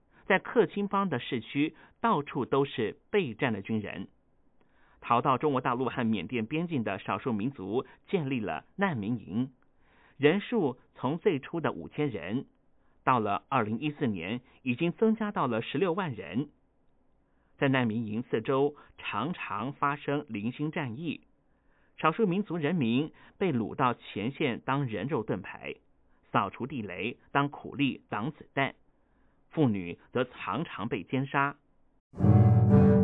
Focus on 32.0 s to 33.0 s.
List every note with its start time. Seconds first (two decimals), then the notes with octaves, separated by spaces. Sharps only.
32.17 G2 A#2 D3 D#3 F#3 G#3
32.67 F2 B2 D3 G3